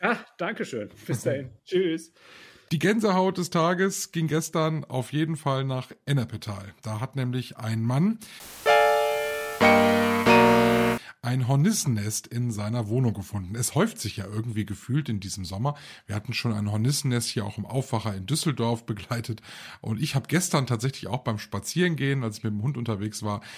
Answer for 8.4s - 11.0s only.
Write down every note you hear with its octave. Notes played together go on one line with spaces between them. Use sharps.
A4 D5 F5 G#5
G2 A#3 D#5 G5 C#7
B1 A#3 F#4 D5 A#5 D#7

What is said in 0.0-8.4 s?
Ja, Dankeschön. Bis dahin. Tschüss. Die Gänsehaut des Tages ging gestern auf jeden Fall nach Ennepetal. Da hat nämlich ein Mann